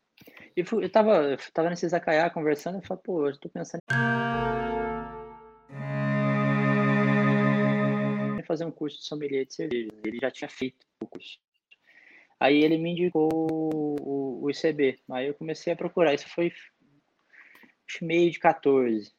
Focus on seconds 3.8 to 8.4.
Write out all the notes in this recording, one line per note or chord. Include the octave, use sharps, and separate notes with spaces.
C3 A#3 G6 G#6
G#1 A4
C#3 G#3